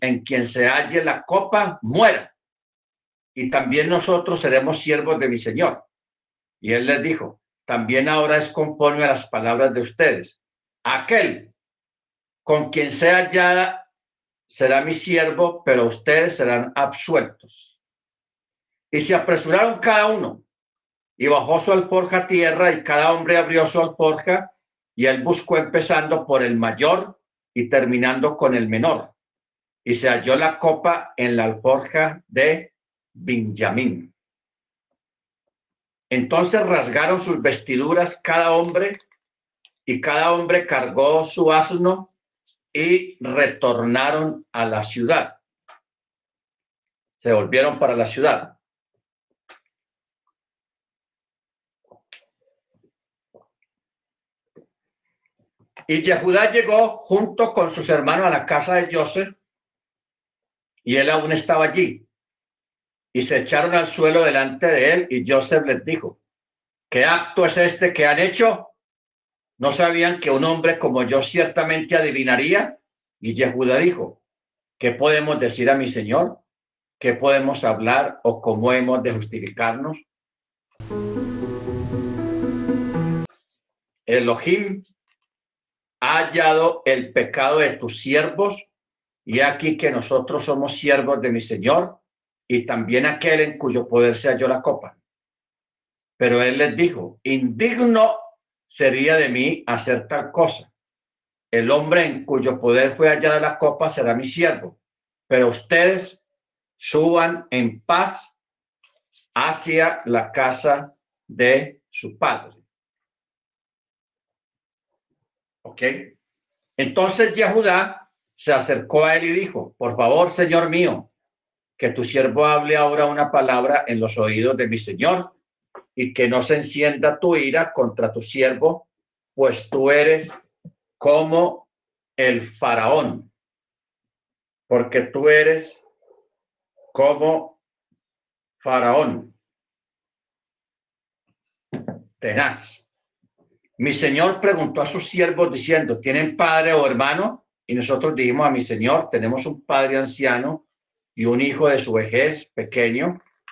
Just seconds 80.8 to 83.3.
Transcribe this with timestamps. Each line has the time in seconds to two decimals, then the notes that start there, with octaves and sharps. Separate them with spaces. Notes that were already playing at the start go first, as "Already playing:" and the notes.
Already playing: A2
80.90 G#3
81.16 B3
81.42 B2
81.67 E2 B2
81.76 F2
81.84 G#2
81.92 A2 B3
82.18 E4
82.42 B3
82.68 B3
82.94 E3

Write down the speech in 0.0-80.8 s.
en quien se halle la copa muera. Y también nosotros seremos siervos de mi señor. Y él les dijo, también ahora es conforme a las palabras de ustedes. Aquel con quien sea hallada será mi siervo, pero ustedes serán absueltos. Y se apresuraron cada uno y bajó su alforja tierra y cada hombre abrió su alforja y él buscó empezando por el mayor y terminando con el menor. Y se halló la copa en la alforja de Benjamín. Entonces rasgaron sus vestiduras cada hombre y cada hombre cargó su asno y retornaron a la ciudad. Se volvieron para la ciudad. Y Yehudá llegó junto con sus hermanos a la casa de Joseph y él aún estaba allí. Y se echaron al suelo delante de él y Joseph les dijo, ¿qué acto es este que han hecho? ¿No sabían que un hombre como yo ciertamente adivinaría? Y Yehudá dijo, ¿qué podemos decir a mi señor? ¿Qué podemos hablar o cómo hemos de justificarnos?